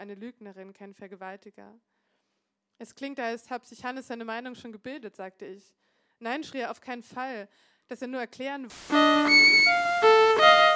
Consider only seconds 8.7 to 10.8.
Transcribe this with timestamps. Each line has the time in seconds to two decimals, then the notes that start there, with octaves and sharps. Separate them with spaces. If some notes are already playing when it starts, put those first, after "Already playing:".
8.91 D4 D#5
9.28 C#7
9.67 F5
10.02 A4
10.39 D#5 F5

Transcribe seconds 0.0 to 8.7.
eine Lügnerin, kein Vergewaltiger. Es klingt, als habe sich Hannes seine Meinung schon gebildet, sagte ich. Nein, schrie er auf keinen Fall, dass er nur erklären